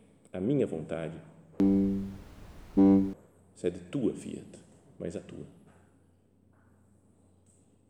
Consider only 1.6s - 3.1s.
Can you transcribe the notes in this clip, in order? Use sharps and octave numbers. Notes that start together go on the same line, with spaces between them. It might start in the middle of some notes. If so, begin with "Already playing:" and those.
Already playing: G2
G2